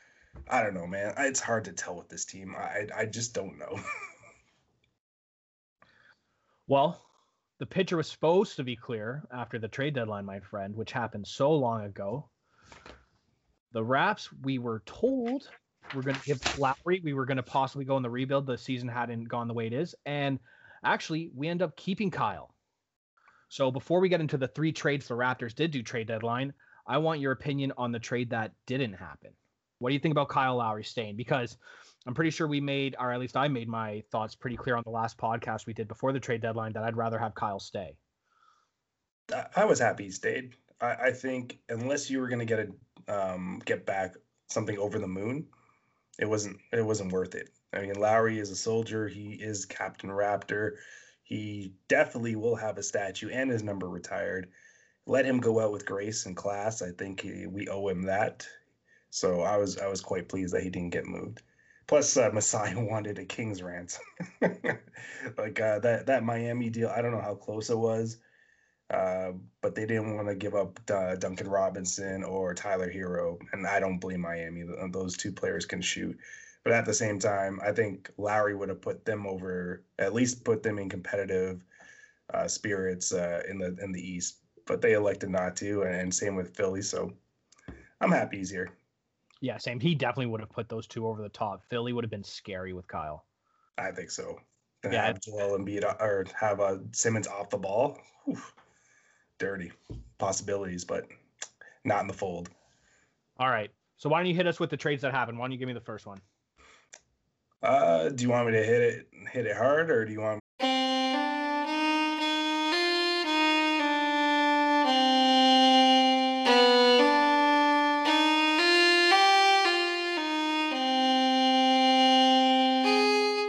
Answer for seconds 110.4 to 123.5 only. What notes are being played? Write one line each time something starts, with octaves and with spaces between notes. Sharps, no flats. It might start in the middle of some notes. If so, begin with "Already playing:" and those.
C4
D4
D#4
D#4
F4
D#4
D4
C4
B3
D4
D#4
F4
G4
F4
D#4
C4
G#4